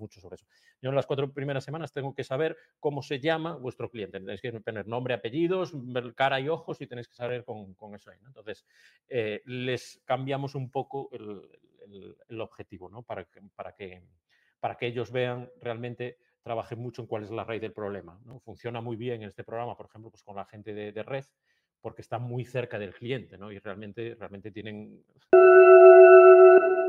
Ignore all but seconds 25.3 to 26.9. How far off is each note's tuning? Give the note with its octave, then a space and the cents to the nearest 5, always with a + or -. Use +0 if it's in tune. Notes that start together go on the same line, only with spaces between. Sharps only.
F#4 +0 E5 +15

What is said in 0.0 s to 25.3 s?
mucho sobre eso. Yo en las cuatro primeras semanas tengo que saber cómo se llama vuestro cliente. Tenéis que tener nombre, apellidos, cara y ojos y tenéis que saber con, con eso entonces, eh, les cambiamos un poco el, objetivo, ¿no? Para que, para, que, para que ellos vean realmente trabajen mucho en cuál es la raíz del problema. ¿no? Funciona muy bien en este programa, por ejemplo, pues con la gente de, red, porque está muy cerca del cliente ¿no? y realmente, realmente tienen,